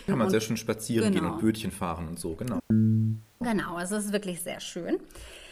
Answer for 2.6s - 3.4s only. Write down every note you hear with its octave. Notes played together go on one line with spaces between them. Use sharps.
A2